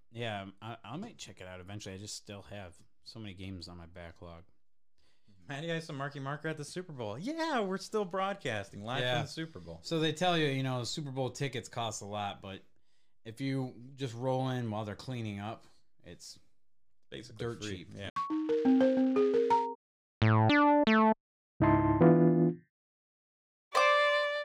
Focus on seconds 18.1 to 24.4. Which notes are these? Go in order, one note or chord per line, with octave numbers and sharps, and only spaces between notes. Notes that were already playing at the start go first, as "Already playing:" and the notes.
C#6
D#4
A#4
C4
C5
C4
G#4
A#4
A#5
A2
D4
A3
C#2 G#2 D#4 E4 A5 C6
E3 B3 D4 F4
C5 D5 D6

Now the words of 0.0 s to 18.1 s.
Yeah, I, I might check it out eventually. I just still have so many games on my backlog. Matty Ice and Marky Marker at the Super Bowl. Yeah, we're still broadcasting live Yeah. from the Super Bowl. So they tell you, you know, Super Bowl tickets cost a lot, but if you just roll in while they're cleaning up, it's Basically dirt free. cheap. Yeah.